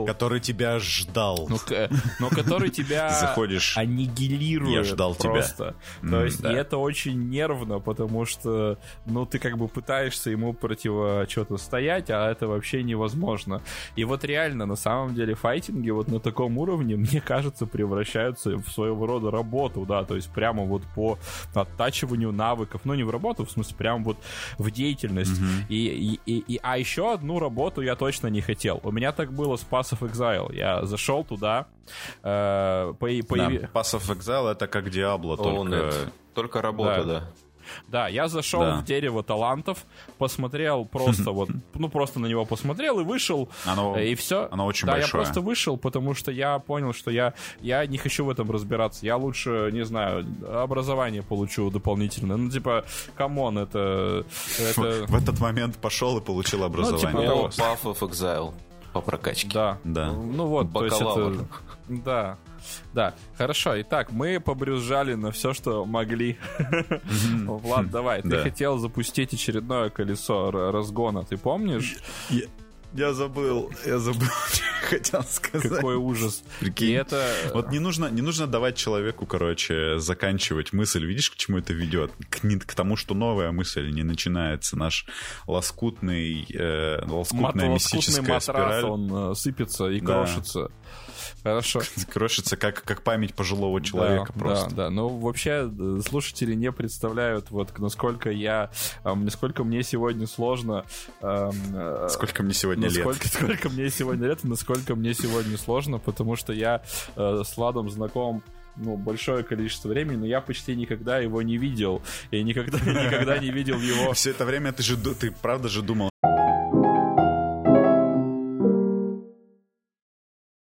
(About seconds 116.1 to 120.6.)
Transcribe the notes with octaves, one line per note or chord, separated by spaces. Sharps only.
E2 F5
G#5
G5
C3 E3 G#3 C4
G#5
G5
E2 F5
C3 E3 G#3 C4 E5
C#5
E5
C3
G3 A#3